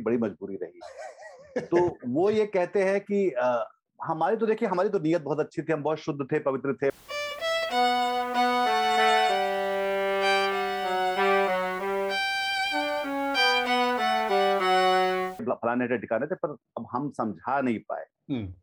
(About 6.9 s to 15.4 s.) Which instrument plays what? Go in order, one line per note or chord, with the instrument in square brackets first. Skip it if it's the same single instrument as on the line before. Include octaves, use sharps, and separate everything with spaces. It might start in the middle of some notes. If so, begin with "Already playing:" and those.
[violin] D5
E5
[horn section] B3 [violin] F#5
[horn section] B3 [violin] F#5
[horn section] A3
A3
G3
[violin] G5
F#5
[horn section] F#3
G3
F#3
G3
[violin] G5
[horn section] D4
C#4
[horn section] B3 [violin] G5
[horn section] B3 [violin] F#5
[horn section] A3 [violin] F#5
[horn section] G3 [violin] F#5
[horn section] F#3 [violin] F#5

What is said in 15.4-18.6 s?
फलाने थे ठिकाने थे पर अब हम समझा नहीं पाए हम्म।